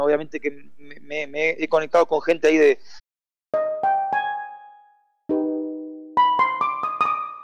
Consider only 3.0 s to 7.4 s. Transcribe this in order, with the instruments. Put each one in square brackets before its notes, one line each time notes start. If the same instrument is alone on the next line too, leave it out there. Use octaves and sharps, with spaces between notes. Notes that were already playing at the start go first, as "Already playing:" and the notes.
[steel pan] D#5
G5
G#5
D#4 G4 B4
B5
C6
D6
D#6
D#6
D6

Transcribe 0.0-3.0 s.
obviamente que me, me- me he conectado con gente ahí de,